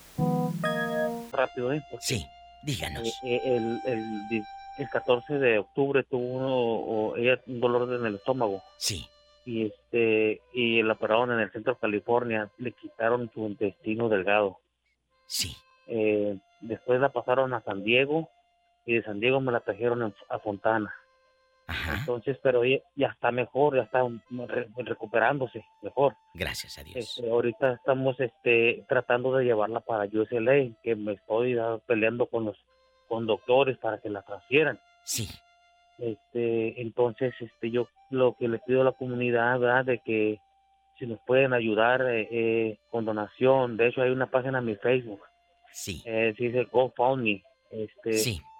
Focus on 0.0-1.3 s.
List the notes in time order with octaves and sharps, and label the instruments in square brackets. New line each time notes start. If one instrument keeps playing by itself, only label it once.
[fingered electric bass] D#3 F3 G#3 [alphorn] B3
[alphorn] A#3 [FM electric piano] D#5 G#6